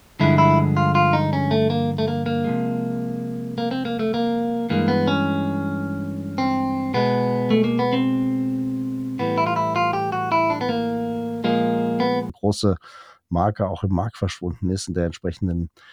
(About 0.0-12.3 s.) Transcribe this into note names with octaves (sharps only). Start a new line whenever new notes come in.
G2 D3 F3 G#3 E4
E4
F4
F4
D#4
C#4
A3
A#3
A3
A#3
A#3
C3 F3 G#3
A#3
C4
A#3
A3
A#3
G2 E3 G#3 A#3
B3
C#4
C4
B2 G#3 B3
A3
A#3
B3
C4
A2 E3 G3 B3
E4
F4
E4
F4
G4
F#4
E4
D4
B3
A#3
A#2 F3 G#3 A#3
B3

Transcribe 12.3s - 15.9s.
große Marke auch im Markt verschwunden ist in der entsprechenden